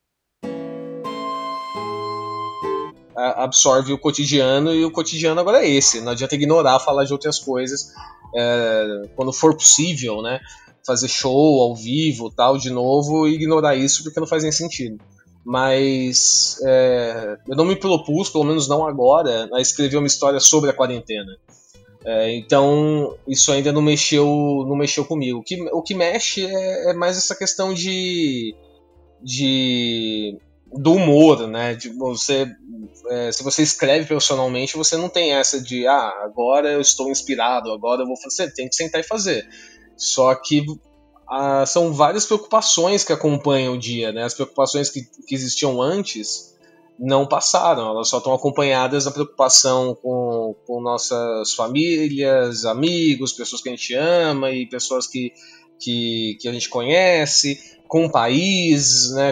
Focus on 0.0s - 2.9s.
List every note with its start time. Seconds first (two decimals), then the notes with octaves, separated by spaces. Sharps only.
0.43 E3 A#3 C#4
1.04 A3 C#4 A#4 C6
1.75 A2 G#4
2.62 D#3 G4 A4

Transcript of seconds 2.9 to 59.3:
absorve o cotidiano e o cotidiano agora é esse, não adianta ignorar, falar de outras coisas é, quando for possível, né? Fazer show ao vivo, tal, de novo, e ignorar isso porque não faz nem sentido mas é, eu não me propus, pelo menos não agora, a escrever uma história sobre a quarentena. É, então isso ainda não mexeu, não mexeu comigo. O que, o que mexe é, é mais essa questão de, de do humor, né? De você, é, se você escreve profissionalmente, você não tem essa de ah, agora eu estou inspirado, agora eu vou fazer. Tem que sentar e fazer. Só que ah, são várias preocupações que acompanham o dia, né? As preocupações que, que existiam antes não passaram, elas só estão acompanhadas da preocupação com, com nossas famílias, amigos, pessoas que a gente ama e pessoas que, que, que a gente conhece, com o país, né?